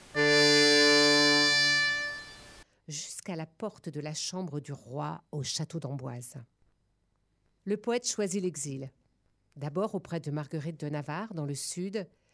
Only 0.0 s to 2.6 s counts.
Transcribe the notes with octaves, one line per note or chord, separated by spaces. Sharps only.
D3 D5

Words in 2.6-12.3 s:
jusqu'à la porte de la chambre du roi au château d'Amboise. Le poète choisit l'exil, d'abord auprès de Marguerite de Navarre dans le sud,